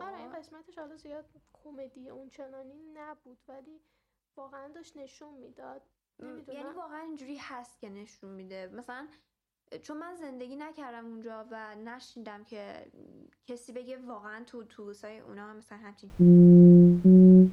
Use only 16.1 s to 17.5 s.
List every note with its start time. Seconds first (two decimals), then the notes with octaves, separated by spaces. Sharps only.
16.20 F3
17.04 F#3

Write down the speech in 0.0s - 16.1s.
آره این قسمتش حالا زیاد کمدی اون چنانی نبود ولی واقعا داشت نشون می‌داد. یعنی واقعا اینجوری هست که نشون میده. مثلا چون من زندگی نکردم اونجا و نشیدم که کسی بگه واقعا تو توسای اونا مثلا همچین